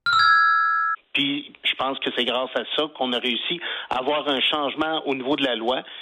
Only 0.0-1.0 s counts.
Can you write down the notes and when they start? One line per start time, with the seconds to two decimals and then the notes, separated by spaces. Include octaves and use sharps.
0.06 F6
0.13 E6
0.19 G#6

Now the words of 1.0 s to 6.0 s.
Puis je pense que c'est grâce à ça qu'on a réussi à avoir un changement au niveau de la loi